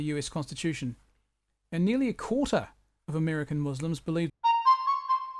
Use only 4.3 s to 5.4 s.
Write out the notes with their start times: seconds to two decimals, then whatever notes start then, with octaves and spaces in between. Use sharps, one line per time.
4.43 A#5
4.65 C6
4.86 C#6
5.08 C6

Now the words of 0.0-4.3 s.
the US Constitution. And nearly a quarter of American Muslims believe